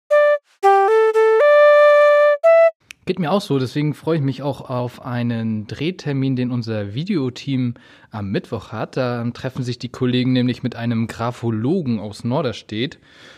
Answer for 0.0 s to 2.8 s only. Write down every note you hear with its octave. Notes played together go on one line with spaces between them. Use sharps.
D5
G4
A4
A4
D5
E5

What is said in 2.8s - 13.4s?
Geht mir auch so, deswegen freue ich mich auch auf einen Drehtermin, den unser Videoteam am Mittwoch hat. Da treffen sich die Kollegen nämlich mit einem Graphologen aus Norderstedt,